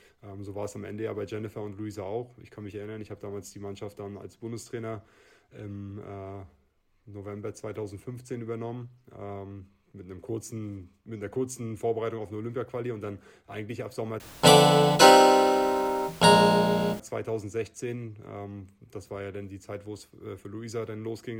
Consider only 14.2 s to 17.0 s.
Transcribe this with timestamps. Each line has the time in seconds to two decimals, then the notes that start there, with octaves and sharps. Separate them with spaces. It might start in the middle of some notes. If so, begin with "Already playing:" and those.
14.44 F2 D3 B3 E5 B5 D6
14.99 G3 C4 D#4 F4 B4 E5
16.22 A#1 G#3 A#5